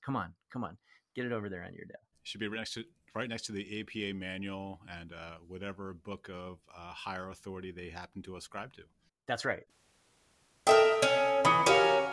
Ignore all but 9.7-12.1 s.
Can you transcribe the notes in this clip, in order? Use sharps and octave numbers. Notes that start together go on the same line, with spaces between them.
A4 A#4 E5 G5 D#6
C#4
E3 B5 D#6 C#7
C#4 F#4 G4 A#4 F5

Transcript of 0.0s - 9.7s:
Come on, come on, get it over there on your desk. It should be right next to right next to the APA manual and uh, whatever book of uh, higher authority they happen to ascribe to. That's right.